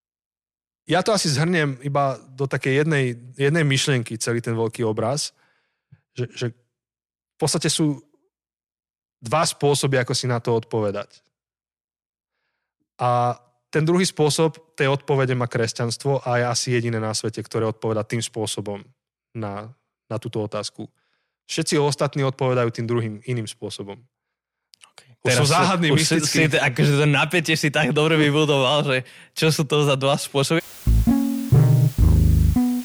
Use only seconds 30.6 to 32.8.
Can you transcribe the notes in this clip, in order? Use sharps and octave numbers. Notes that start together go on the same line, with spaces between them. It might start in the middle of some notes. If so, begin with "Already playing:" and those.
A1
A#3 C4 C#4
B2 D3 D#3
G#1 D#2
B3